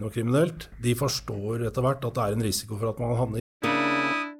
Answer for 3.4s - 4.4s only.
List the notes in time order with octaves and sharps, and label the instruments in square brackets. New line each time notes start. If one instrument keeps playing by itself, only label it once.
[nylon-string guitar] C#3 A#3 [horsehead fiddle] D4 [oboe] E4 [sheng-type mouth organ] D#6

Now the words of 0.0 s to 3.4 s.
noe kriminelt, de forstår etter hvert at det er en risiko for at man havner